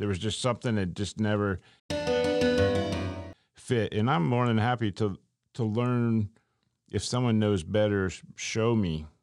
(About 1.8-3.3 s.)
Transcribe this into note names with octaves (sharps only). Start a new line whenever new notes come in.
D4
B3
D4
B3
G2
E4
F#2